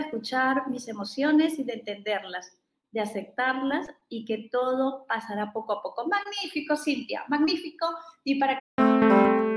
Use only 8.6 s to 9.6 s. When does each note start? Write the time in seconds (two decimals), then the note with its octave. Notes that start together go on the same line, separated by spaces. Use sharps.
8.78 A3 C4
9.02 A3
9.10 G3
9.25 A3